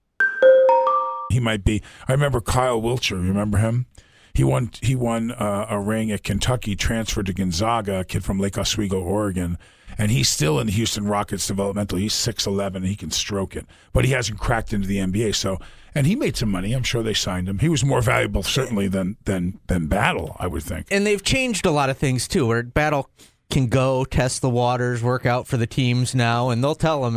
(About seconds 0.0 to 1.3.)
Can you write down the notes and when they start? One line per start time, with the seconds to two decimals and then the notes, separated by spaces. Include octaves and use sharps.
0.20 G6
0.42 C5
0.69 A#5
0.87 D6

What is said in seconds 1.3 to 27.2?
He might be. I remember Kyle Wiltjer. Remember him? He won. He won uh, a ring at Kentucky. Transferred to Gonzaga, a kid from Lake Oswego, Oregon, and he's still in the Houston Rockets developmental. He's six eleven. He can stroke it, but he hasn't cracked into the NBA. So, and he made some money. I'm sure they signed him. He was more valuable certainly than than than Battle. I would think. and they've changed a lot of things too. Where Battle can go test the waters, work out for the teams now, and they'll tell him